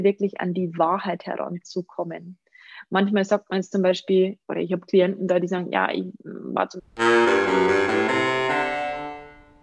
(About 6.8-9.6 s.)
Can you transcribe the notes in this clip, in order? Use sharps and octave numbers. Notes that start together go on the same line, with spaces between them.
A#2
G2
F#2
G2
A2
C3
D3